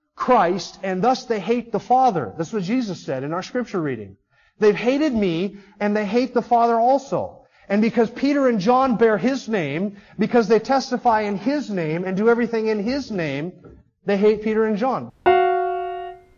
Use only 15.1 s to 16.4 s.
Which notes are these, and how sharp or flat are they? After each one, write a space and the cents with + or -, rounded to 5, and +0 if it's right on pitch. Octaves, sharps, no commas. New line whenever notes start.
F#4 +0 F5 +0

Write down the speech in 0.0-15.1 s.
Christ, and thus they hate the Father. That's what Jesus said in our scripture reading. They've hated me, and they hate the Father also. And because Peter and John bear His name, because they testify in His name and do everything in His name, they hate Peter and John.